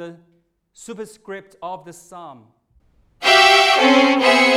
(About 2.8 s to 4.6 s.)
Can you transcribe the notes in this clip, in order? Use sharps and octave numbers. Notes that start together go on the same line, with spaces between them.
F#4 G4 E5 F5 G5
C4 C#4 A4
B3 C4 G#4 C5 E5 C#7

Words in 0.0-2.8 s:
the superscript of the psalm,